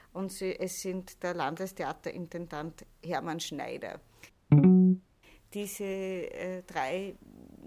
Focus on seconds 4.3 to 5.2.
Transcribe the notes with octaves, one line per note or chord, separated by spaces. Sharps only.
D3
C#4
F#3